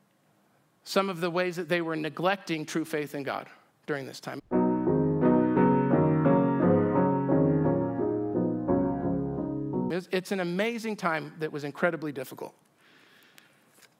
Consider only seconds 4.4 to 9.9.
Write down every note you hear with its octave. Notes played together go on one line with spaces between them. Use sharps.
B2 F#3 B3 D#4
F2 D#3 G#3 D#4
B2 F#3 B3 D#4
C#3 F#3 B3
F#2 D#3 A#3 C#4
C#3 F#3 A#3 C#4
G#2 F3 B3 D#4
C#3 F#3 C#4
F2 D#3 G#3 C#4
A#2 F#3 A#3 C#4
A#2 G#3 D#4
A#2 F3 B3 D#4
C#2 B2 F#3 C#4
C#2 C#3 F3 G#3
C#3 G#3 D#4
B2 F#3 B3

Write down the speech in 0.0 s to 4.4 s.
some of the ways that they were neglecting true faith in God during this time.